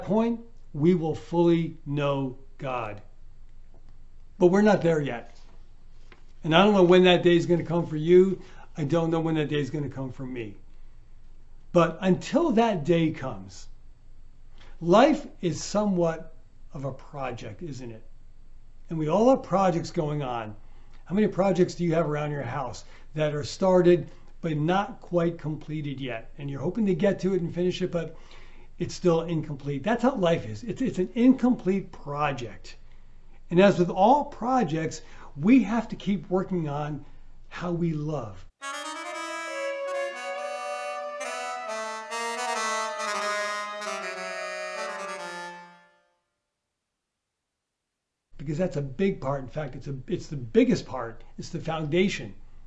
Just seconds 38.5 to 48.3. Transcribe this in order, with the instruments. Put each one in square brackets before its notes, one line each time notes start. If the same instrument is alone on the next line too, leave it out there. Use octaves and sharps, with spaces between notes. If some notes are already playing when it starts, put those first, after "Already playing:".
[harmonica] C#4 [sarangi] D#5
[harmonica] D4
D#4
E4
[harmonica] F4 [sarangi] D#5
[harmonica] E4
[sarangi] C#5
[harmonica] F#4
[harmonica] F4 [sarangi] C#5
[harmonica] B3
[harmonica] B3 [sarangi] D5
[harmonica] C4
[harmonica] B3 [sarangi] E5
[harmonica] A3 [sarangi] D#5
[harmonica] A#3 [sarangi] E5
[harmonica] B3
A#3
[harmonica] A3 [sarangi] D#5
[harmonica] A3 [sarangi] D#5
[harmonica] G#3
G3
G#3
[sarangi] D#5
[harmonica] G#3
[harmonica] G3 [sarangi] E5
[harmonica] F#3
F#3
[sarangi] D#5
[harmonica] A3 [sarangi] D5
[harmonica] G#3
G3
F#3
F3